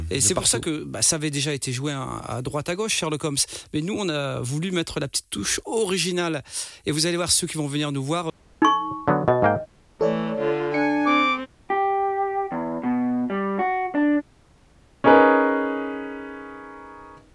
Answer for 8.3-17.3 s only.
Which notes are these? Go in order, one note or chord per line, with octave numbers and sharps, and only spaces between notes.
D#4 A4 C#6
D3 F#3 B3
B2 D#5
G#2 A#3 G5
E3 A3 A4 C#5 D5
D3 F4
D4 G#5 C#7
C4 D6
G4
E2
B2
G3
F#4
D4
C#4 D#4 G#4 A#4 B4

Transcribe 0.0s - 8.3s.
de Et c'est pour ça que bah, ça avait déjà été joué à, à droite à gauche, Sherlock Holmes. Mais nous, on a voulu mettre la petite touche originale. Et vous allez voir ceux qui vont venir nous voir.